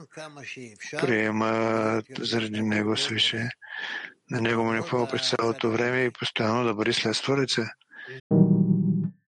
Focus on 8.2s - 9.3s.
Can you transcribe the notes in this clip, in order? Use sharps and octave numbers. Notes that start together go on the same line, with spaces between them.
A#2 D#3 E3 F#3 G3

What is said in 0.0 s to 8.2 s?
приема заради него свише. На него му не какво през цялото време и постоянно да бъде след Твореца,